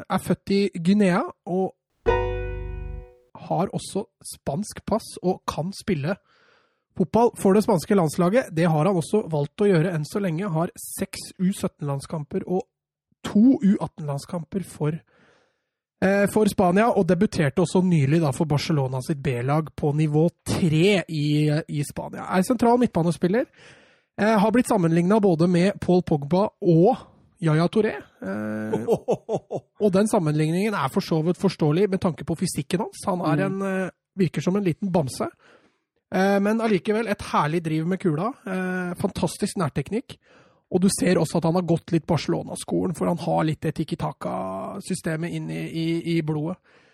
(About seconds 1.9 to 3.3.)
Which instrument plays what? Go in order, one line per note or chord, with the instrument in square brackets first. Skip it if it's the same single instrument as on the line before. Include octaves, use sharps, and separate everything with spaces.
[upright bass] G1 D2 [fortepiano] F#4 B4 A#5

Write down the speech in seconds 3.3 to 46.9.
har også spansk pass og kan spille fotball for det spanske landslaget. Det har han også valgt å gjøre enn så lenge. Har seks U17-landskamper og to U18-landskamper for, eh, for Spania, og debuterte også nylig da for Barcelona sitt B-lag på nivå tre i, i Spania. Er sentral midtbanespiller. Eh, har blitt sammenligna både med Paul Pogba og Yaya Touré. Eh, og den sammenligningen er for så vidt forståelig med tanke på fysikken hans. Han er en, eh, virker som en liten bamse. Eh, men allikevel et herlig driv med kula. Eh, fantastisk nærteknikk. Og du ser også at han har gått litt Barcelona-skolen, for han har litt det Tiki Taka-systemet inn i, i, i, blodet.